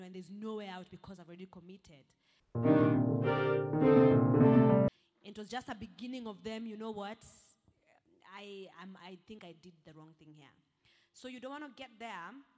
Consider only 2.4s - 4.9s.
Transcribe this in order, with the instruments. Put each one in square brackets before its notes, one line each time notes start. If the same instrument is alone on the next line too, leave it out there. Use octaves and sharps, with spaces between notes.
[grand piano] A#2
[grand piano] C3 [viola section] D#3 G3 D4
[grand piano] A#2
C3
D3
[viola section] C4 G4 A#4 D5
[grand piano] D#3
[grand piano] D3 [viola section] C4 D#4 A4 C5
[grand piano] C3
A#2
D3
[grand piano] C3 [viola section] A3 D4 A4
[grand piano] C3
G3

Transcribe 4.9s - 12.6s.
And it was just a beginning of them, you know what? I, am I think I did the wrong thing here. So you don't want to get there